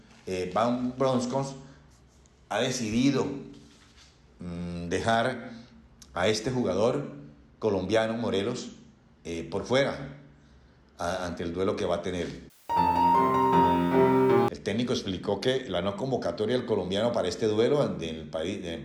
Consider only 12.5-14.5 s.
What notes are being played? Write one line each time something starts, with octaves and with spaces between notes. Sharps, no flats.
A#5
F2 A5
A#5
C3 G3 C6
A#5
F2 A#5
C3 G3
A#2